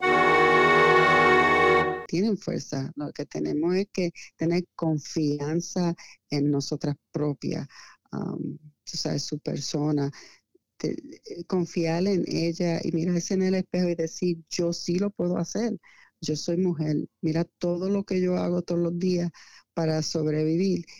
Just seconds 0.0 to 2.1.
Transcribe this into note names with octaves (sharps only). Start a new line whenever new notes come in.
E2 D#3 F#4 F#5